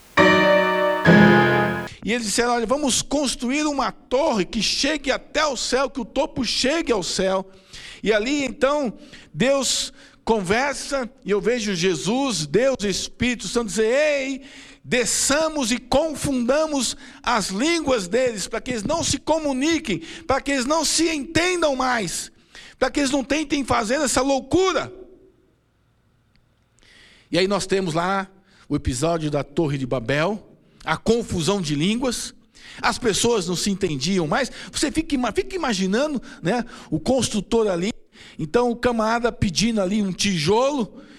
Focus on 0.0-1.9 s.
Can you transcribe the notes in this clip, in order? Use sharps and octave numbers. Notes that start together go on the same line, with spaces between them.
F#3 D#4 D5 A#6 D7
F1 F3 G#3 G#6